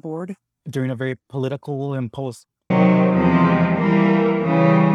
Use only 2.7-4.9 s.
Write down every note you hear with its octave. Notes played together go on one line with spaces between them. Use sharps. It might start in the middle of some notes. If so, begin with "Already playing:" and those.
Already playing: C3 D#3 F#3
E2 C3 F3 G#3
E3 G3 A#3
C#3 E3 G3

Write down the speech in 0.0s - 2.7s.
board during a very political and post